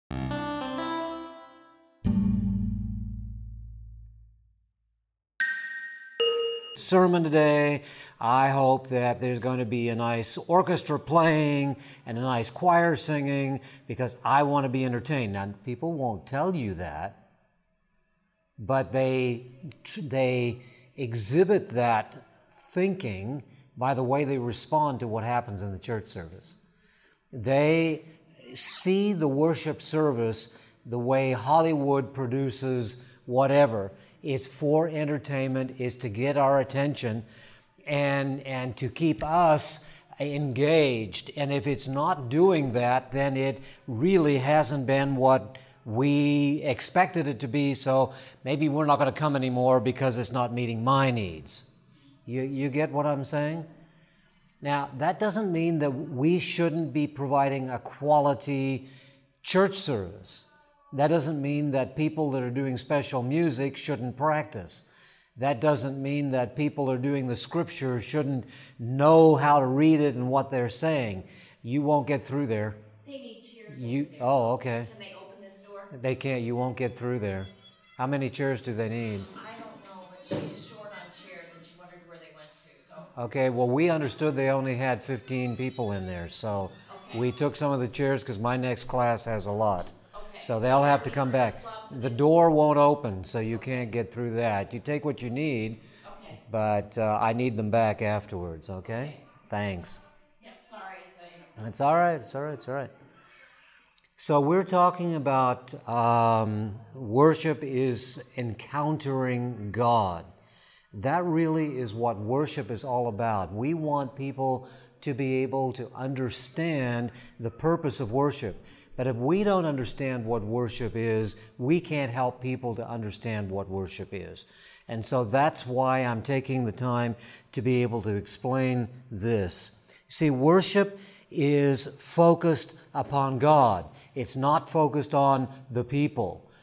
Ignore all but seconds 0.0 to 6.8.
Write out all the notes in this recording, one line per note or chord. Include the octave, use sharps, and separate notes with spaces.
C2
D4
C4
E4
A1 F#2 G3 A3
G6 A#6
A#4